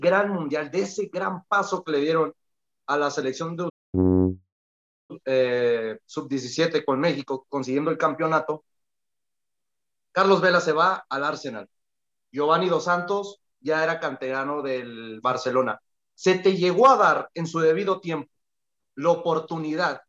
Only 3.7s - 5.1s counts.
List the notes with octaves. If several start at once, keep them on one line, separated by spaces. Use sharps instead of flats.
F#2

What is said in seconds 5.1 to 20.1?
eh, sub-17 con México, consiguiendo el campeonato, Carlos Vela se va al Arsenal. Giovanni Dos Santos ya era canterano del Barcelona. Se te llegó a dar en su debido tiempo la oportunidad